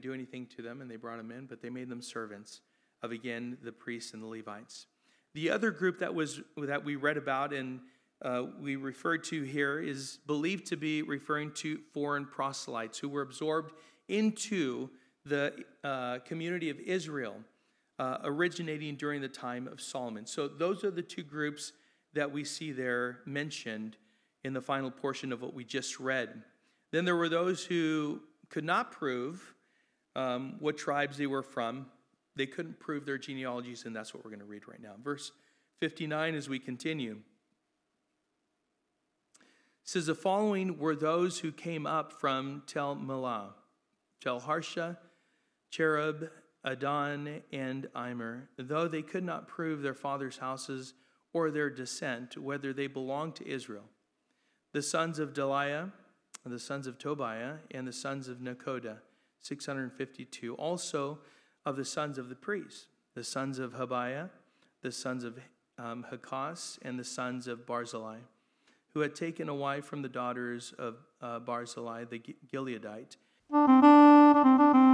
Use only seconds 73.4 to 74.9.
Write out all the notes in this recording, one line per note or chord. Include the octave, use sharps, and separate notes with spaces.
D4
C4
D4
D4
C4
D4
C4